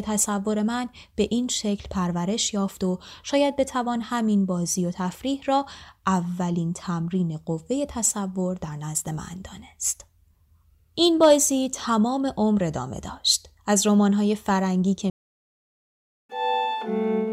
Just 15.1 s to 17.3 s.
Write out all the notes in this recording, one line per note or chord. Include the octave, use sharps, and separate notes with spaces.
B4 G5 A5
G3 A3 F#4 F5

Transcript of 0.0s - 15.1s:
تصور من به این شکل پرورش یافت و شاید بتوان همین بازی و تفریح را اولین تمرین قوه تصور در نزد من دانست. این بازی تمام عمر ادامه داشت. از رمان‌های فرنگی که